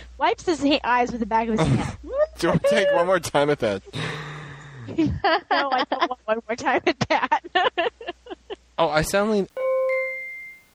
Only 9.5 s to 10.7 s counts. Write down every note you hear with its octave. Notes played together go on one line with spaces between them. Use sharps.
C5
C7